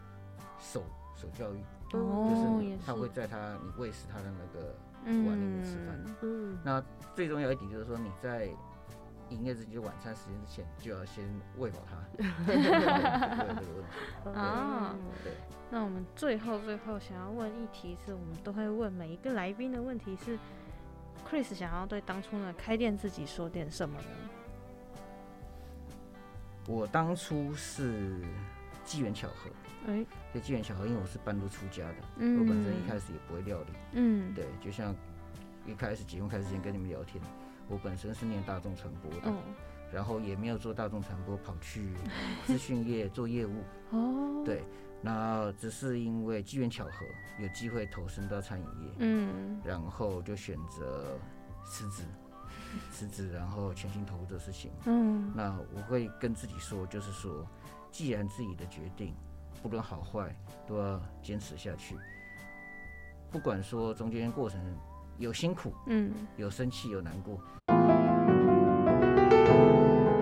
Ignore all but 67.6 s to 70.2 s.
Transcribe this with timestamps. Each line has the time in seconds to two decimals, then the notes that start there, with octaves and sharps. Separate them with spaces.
67.68 A2 E3 G#3 B3 F4
67.89 E4
68.07 F4
68.28 G2 D3 F#3 B3 F#4
68.48 F4
68.67 F4
68.86 C#2 B2 G#3 B3 E4
69.02 F#4
69.17 G4
69.31 A4
69.46 C#2 C3 D#3 G#3 B3 A4
70.06 G#3 B3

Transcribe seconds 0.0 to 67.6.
守守教育，就是它会在它你喂食它的那个。碗里面吃饭。嗯，那最重要一点就是说，你在营业日就晚餐时间之前，就要先喂饱它。这个问题啊，对。那我们最后最后想要问一题，是我们都会问每一个来宾的问题是：Chris 想要对当初呢开店自己说点什么呢？我当初是机缘巧合。哎，这机缘巧合，因为我是半路出家的，我本身一开始也不会料理。嗯，对，就像一开始节目开始前跟你们聊天，我本身是念大众传播的，然后也没有做大众传播，跑去资讯业做业务。哦，对，那只是因为机缘巧合，有机会投身到餐饮业。嗯，然后就选择辞职，辞职，然后全心投入这事情。嗯，那我会跟自己说，就是说，既然自己的决定。不论好坏，都要坚持下去。不管说中间过程有辛苦，嗯，有生气，有难过，